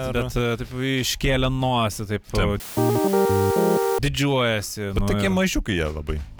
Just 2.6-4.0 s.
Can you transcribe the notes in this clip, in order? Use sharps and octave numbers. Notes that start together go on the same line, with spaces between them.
A#2 D#4 G4
G#4
D#4 G4
G3
G4 A#4
G2
F3 G#3